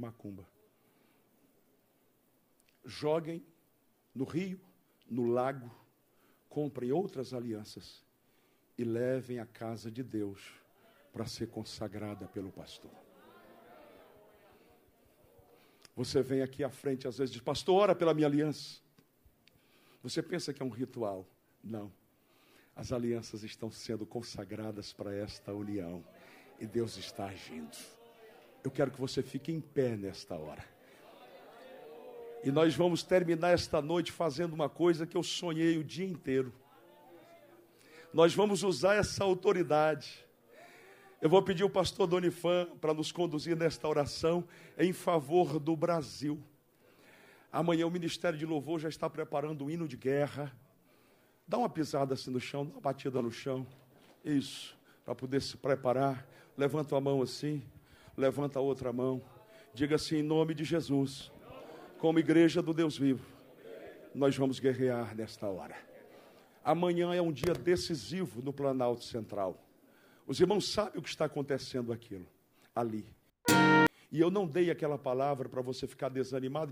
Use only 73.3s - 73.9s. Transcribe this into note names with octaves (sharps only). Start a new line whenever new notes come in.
C#3 F#3 A#3 D#4 F#4 A#4